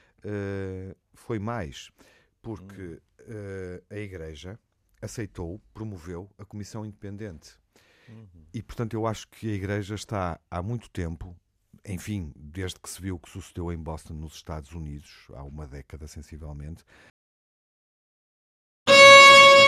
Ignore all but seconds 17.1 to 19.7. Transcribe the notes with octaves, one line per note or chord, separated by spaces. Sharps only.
C#5